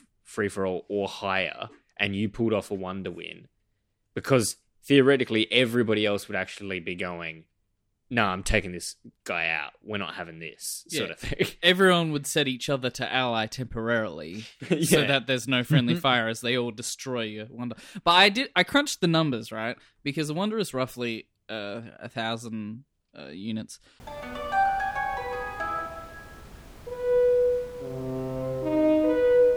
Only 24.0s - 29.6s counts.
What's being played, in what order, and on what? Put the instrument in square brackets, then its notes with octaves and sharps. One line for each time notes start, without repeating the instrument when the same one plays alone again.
[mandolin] D4
B3
D5
G5
F#6
G#5
C#5
B4
G#4
E4
[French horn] B4
C3
D#4
B4